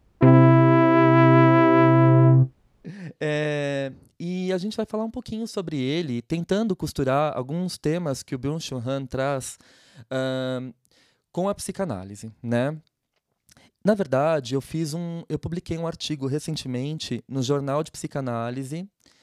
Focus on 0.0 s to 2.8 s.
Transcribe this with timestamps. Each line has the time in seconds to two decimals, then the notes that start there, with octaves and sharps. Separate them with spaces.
0.22 C3 E4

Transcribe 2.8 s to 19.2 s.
É, e a gente vai falar um pouquinho sobre ele, tentando costurar alguns temas que o Byung-Chul Han traz uh, com a psicanálise, né? Na verdade, eu fiz um, eu publiquei um artigo recentemente no Jornal de Psicanálise,